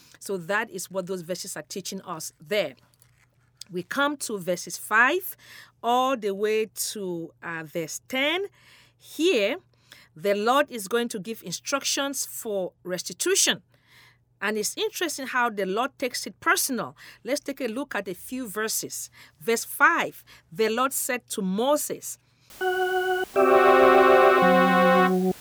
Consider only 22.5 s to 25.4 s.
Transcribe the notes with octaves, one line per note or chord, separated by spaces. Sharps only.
F#4 F#5
C4 F#4 G4 D5 E5
F#3